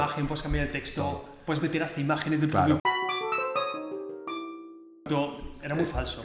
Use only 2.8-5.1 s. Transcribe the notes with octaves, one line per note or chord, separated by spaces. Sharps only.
F#4 B5
F#4
D6
A4
E6
C5
C#5 D#6
D#4
G4
A#4
E4 D6